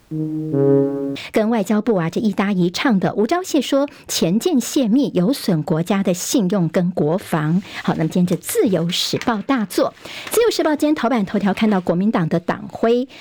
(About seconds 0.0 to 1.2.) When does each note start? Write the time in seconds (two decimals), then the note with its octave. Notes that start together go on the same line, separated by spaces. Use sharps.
0.11 D#3
0.52 C#3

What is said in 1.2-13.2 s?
跟外交部啊这一搭一唱的，吴钊燮说前舰泄密有损国家的信用跟国防。好，那么今天这自由时报大作，自由时报今天头版头条看到国民党的党徽。